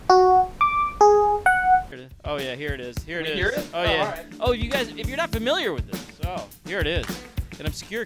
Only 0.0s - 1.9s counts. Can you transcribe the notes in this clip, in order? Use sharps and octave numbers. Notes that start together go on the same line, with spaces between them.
F#4
D6
G#4
F#5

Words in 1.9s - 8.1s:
it. Oh yeah, here it is. Here it is. hear it? Oh Oh, yeah. Oh, you guys, if you're not familiar with this, oh, here it is, an obscure